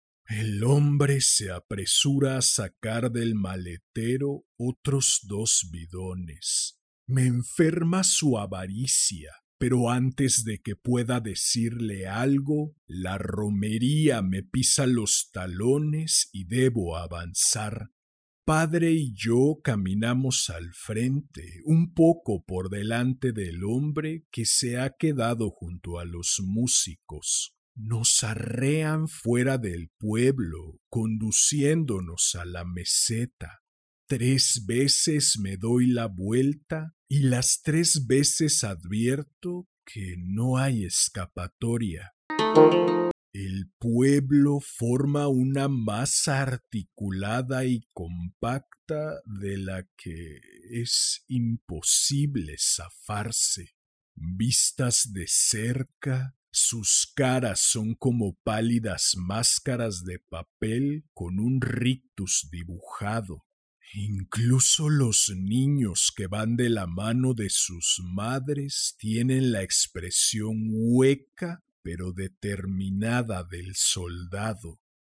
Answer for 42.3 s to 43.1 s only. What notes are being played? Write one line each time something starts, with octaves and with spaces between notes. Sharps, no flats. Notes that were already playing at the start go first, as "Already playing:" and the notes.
Already playing: D#4
A3
D#3 F3
F3
D#4